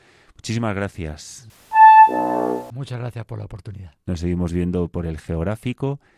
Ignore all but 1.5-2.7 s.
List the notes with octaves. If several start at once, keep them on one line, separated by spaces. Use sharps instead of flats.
A5
B1